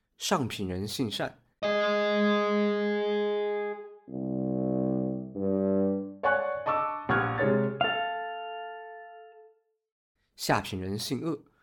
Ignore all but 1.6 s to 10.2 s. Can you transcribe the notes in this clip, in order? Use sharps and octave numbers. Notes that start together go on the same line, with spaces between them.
G#4 D#5
C2
G2
C#5 D5 F#5 G#5 C#6 F#6
D#5 A5 C#6 D6 E6
A#1 G4 F#5 C#6 F6 G#6
C3 G#3 C#5 A6
A4 F5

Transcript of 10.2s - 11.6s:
下品人性恶，